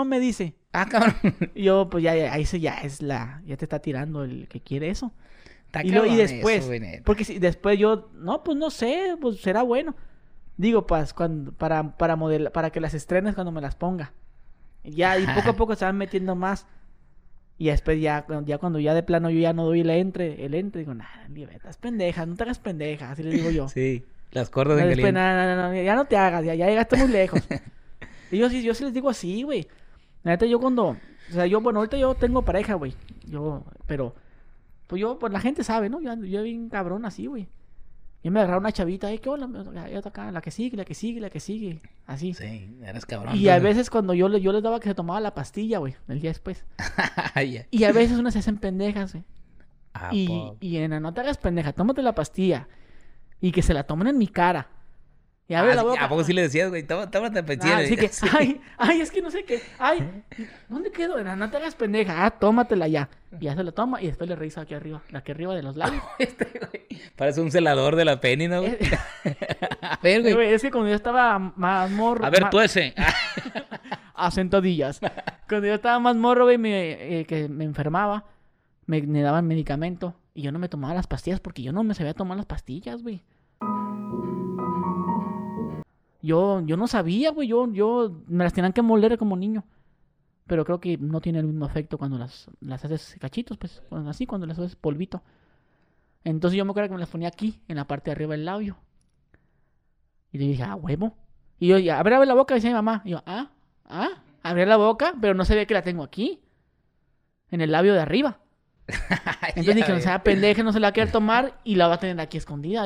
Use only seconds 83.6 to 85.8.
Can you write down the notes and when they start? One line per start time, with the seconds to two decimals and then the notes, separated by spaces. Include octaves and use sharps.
83.61 B2 G#3 B3 B5 D#6
84.10 C#2 B2 F#3 B3
84.58 F#2 F3 B3 B5 D#6
84.83 A#5 C#6
85.07 B2 G#3 B3 A#5 C#6
85.57 D#2 D#3 A#3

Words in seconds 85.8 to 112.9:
Yo, yo no sabía, güey. Yo, yo me las tenían que moler como niño. Pero creo que no tiene el mismo efecto cuando las, las haces cachitos, pues. Así, cuando las haces polvito. Entonces yo me acuerdo que me las ponía aquí, en la parte de arriba del labio. Y le dije, ah, huevo. Y yo, ya, abre, abre la boca, decía mi mamá. Y yo, ah, ah, abrí la boca, pero no sabía que la tengo aquí. En el labio de arriba. Entonces ya dije, no ves. sea pendeja, no se la querer tomar y la va a tener aquí escondida.